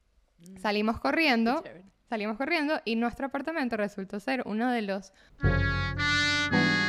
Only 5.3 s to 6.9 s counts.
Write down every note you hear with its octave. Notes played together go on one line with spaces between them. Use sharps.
G1 F#2 C#3 F3 C#4
D4
G#2 E3 G3 B3 D4 F#4 G#4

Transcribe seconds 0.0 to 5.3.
Salimos corriendo. Salimos corriendo y nuestro apartamento resultó ser uno de los